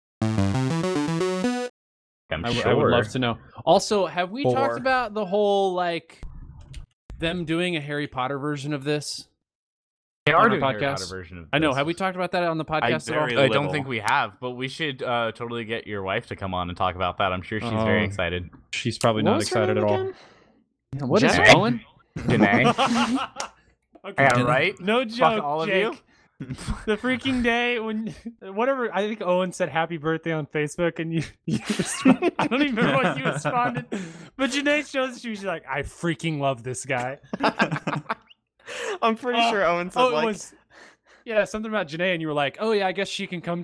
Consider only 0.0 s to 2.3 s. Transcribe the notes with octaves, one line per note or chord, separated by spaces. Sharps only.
A2
G2
C3
E3
F#3
D3
E3
F#3
B3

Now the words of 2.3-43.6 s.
I'm I, w- sure. I would love to know. Also, have we Four. talked about the whole like them doing a Harry Potter version of this? They are our doing Harry? Potter version of I know. Have we talked about that on the I, podcast at all? I don't think we have, but we should uh, totally get your wife to come on and talk about that. I'm sure she's Oh. very excited. She's probably What not excited at name all. Again? Yeah, what is Jen? it, Owen? Janae. okay. Yeah, right? No joke, Fuck all of Jake. you. The freaking day when whatever I think Owen said happy birthday on Facebook and you, you responded, I don't even remember what you responded. But Janae shows she was like, I freaking love this guy. I'm pretty Oh, sure Owen said Oh, it like was yeah, something about Janae, and you were like, "Oh yeah, I guess she can come